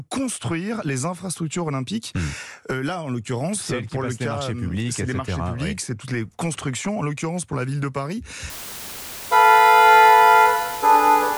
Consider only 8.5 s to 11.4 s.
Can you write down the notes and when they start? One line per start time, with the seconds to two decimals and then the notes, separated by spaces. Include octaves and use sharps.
9.31 A4 B4 F5 B5
10.83 D4 G#4 A4 B4